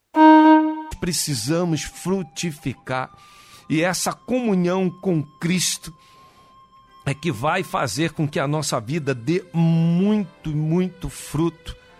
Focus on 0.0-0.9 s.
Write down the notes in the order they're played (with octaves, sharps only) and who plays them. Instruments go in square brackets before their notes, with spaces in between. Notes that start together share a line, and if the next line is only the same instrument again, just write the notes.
[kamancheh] D#4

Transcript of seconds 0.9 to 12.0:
precisamos frutificar. E essa comunhão com Cristo é que vai fazer com que a nossa vida dê muito, muito fruto.